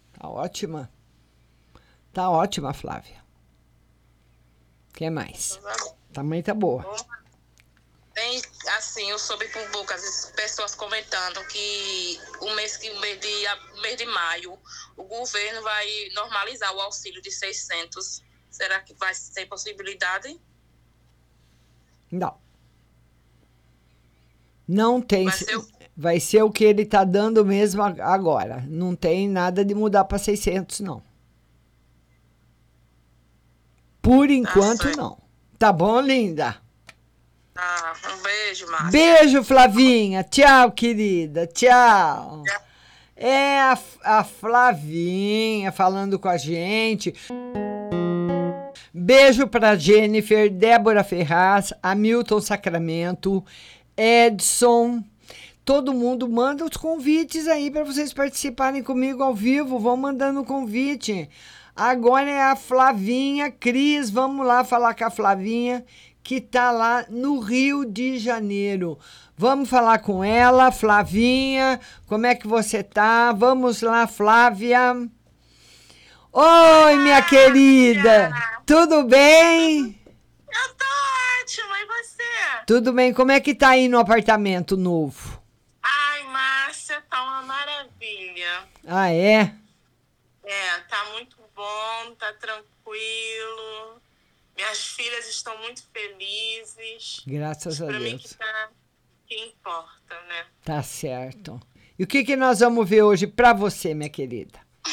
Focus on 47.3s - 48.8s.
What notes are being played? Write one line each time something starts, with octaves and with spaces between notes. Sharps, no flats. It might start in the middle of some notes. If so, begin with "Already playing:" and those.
Already playing: B3
G#3
F3
C#4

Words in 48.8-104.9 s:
Beijo para Jennifer, Débora Ferraz, Hamilton Sacramento, Edson. Todo mundo manda os convites aí para vocês participarem comigo ao vivo. Vão mandando o convite. Agora é a Flavinha Cris. Vamos lá falar com a Flavinha que está lá no Rio de Janeiro. Vamos falar com ela, Flavinha. Como é que você tá? Vamos lá, Flávia. Oi, minha querida. Tudo bem? Eu tô ótima, e você? Tudo bem. Como é que tá aí no apartamento novo? Ai, Márcia, tá uma maravilha. Ah, é? É, tá muito bom, tá tranquilo. Minhas filhas estão muito felizes. Graças a pra Deus. Mim que, tá, que importa, né? Tá certo. E o que, que nós vamos ver hoje para você, minha querida?